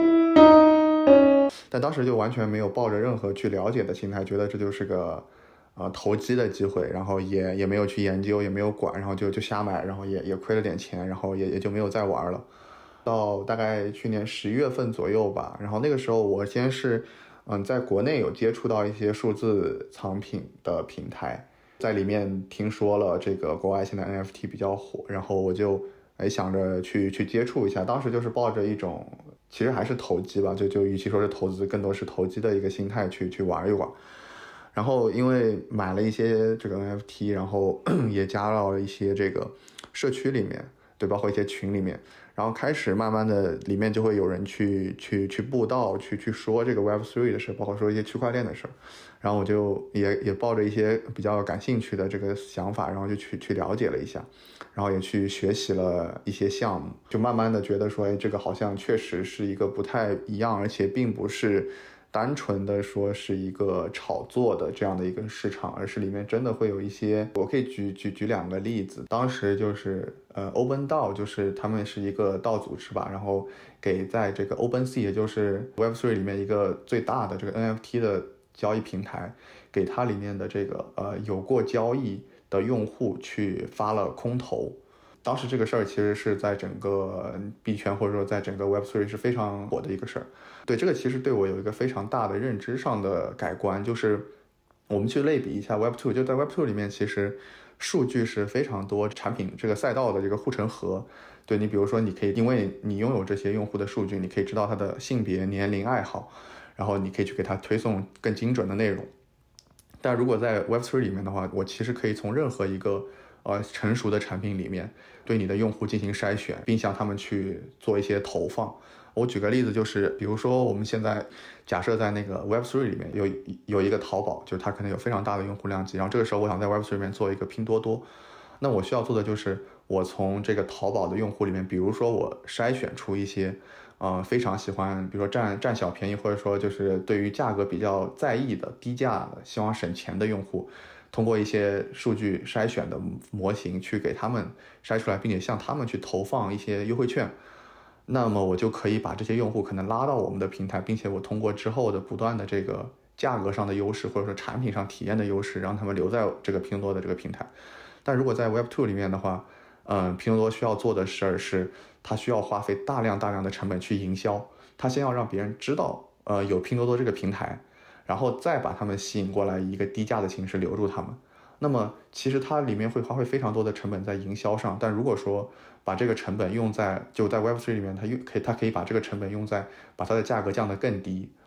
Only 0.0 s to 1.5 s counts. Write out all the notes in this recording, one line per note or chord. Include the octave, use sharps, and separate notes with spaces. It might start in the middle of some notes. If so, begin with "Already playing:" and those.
Already playing: E4
D#4
C#4